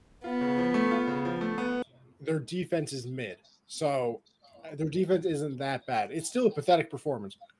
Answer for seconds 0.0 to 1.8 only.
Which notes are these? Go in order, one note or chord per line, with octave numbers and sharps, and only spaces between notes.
B3 F4
C#3
F3
A3
F4
C#3
F3
A3
B3